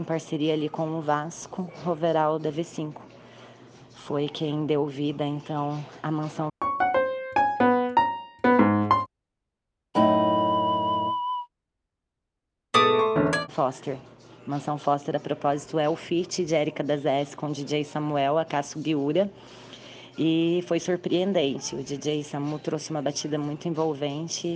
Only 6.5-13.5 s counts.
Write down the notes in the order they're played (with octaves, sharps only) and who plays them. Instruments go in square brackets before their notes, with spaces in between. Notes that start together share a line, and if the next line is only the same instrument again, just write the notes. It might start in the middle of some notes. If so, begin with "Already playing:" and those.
[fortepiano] C#6
F#5
C5
G#5
B3
A#5
B3
G#2
C6
[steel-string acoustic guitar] F#2 A2 D#4 [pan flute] B5
[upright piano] G#2 B2 [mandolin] A3 D6 D#6
[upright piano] C6 C#6
E1 D3 C#4
[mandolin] D5 [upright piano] G#6